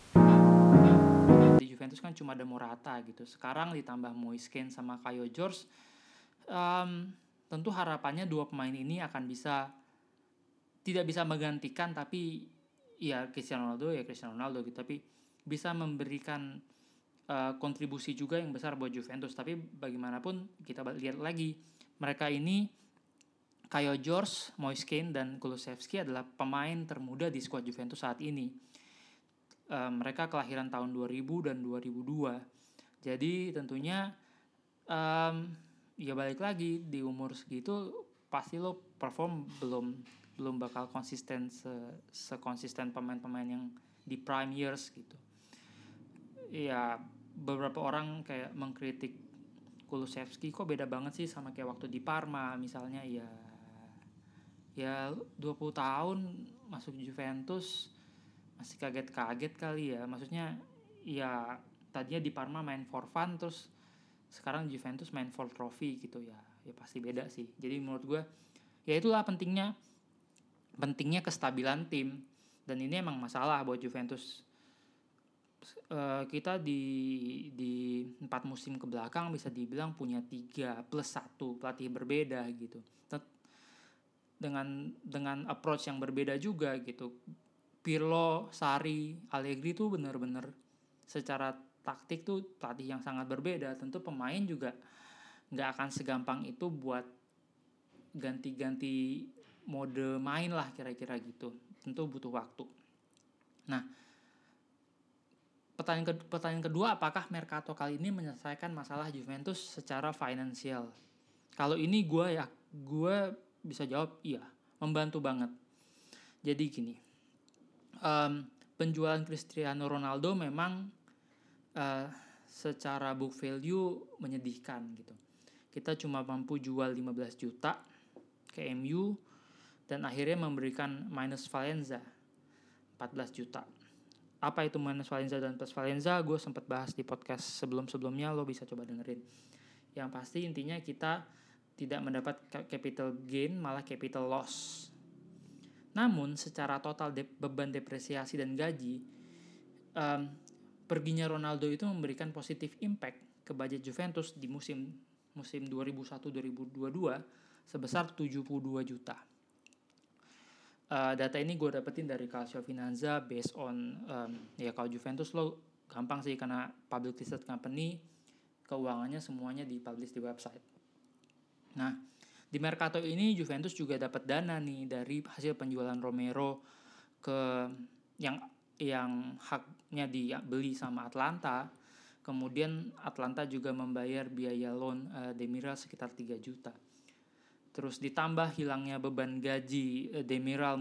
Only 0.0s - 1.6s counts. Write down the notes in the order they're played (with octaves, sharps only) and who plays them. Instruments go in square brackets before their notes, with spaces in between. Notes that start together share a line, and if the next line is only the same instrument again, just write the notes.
[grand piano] A#2 G#3 D#4 [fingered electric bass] F3
[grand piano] F#2 D#3 G#3
[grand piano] G#2 F#3 B3 [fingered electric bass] D#3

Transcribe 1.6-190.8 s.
di Juventus kan cuma ada Morata gitu sekarang ditambah Moiskin sama Kayo George um, tentu harapannya dua pemain ini akan bisa tidak bisa menggantikan tapi ya Cristiano Ronaldo ya Cristiano Ronaldo gitu tapi bisa memberikan uh, kontribusi juga yang besar buat Juventus tapi bagaimanapun kita lihat lagi mereka ini Kayo George, Moiskin, dan Kulusevski adalah pemain termuda di skuad Juventus saat ini. Uh, mereka kelahiran tahun 2000 dan 2002. Jadi tentunya um, ya balik lagi di umur segitu pasti lo perform belum belum bakal konsisten se sekonsisten pemain-pemain yang di prime years gitu. Ya beberapa orang kayak mengkritik Kulusevski kok beda banget sih sama kayak waktu di Parma? Misalnya ya ya 20 tahun masuk Juventus masih kaget-kaget kali ya. Maksudnya ya tadinya di Parma main for fun terus sekarang Juventus main for trophy gitu ya. Ya pasti beda sih. Jadi menurut gue ya itulah pentingnya pentingnya kestabilan tim. Dan ini emang masalah buat Juventus. Uh, kita di di empat musim ke belakang bisa dibilang punya tiga plus satu pelatih berbeda gitu. Dengan dengan approach yang berbeda juga gitu. Pirlo, Sari, Allegri tuh bener-bener secara taktik tuh pelatih yang sangat berbeda. Tentu pemain juga nggak akan segampang itu buat ganti-ganti mode main lah kira-kira gitu. Tentu butuh waktu. Nah, pertanyaan, ke, pertanyaan kedua, apakah Mercato kali ini menyelesaikan masalah Juventus secara finansial? Kalau ini gue ya, gue bisa jawab iya, membantu banget. Jadi gini, um, penjualan Cristiano Ronaldo memang uh, secara book value menyedihkan gitu. Kita cuma mampu jual 15 juta ke MU dan akhirnya memberikan minus Valenza 14 juta. Apa itu minus Valenza dan plus Valenza gue sempat bahas di podcast sebelum-sebelumnya lo bisa coba dengerin. Yang pasti intinya kita tidak mendapat capital gain malah capital loss. Namun secara total de beban depresiasi dan gaji um, perginya Ronaldo itu memberikan positif impact ke budget Juventus di musim musim 2001-2022 sebesar 72 juta. Uh, data ini gue dapetin dari Calcio Finanza based on um, ya kalau Juventus lo gampang sih karena public listed company keuangannya semuanya dipublish di website. Nah, di Mercato ini Juventus juga dapat dana nih dari hasil penjualan Romero ke yang yang haknya dibeli sama Atlanta. Kemudian Atlanta juga membayar biaya loan uh, Demiral sekitar 3 juta terus ditambah hilangnya beban gaji eh, Demiral